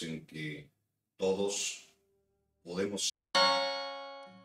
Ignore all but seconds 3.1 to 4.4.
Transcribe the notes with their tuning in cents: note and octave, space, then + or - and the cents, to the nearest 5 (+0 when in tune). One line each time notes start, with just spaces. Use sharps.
C#4 -10 F#5 -45 A#5 -20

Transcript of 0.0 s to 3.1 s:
en que todos podemos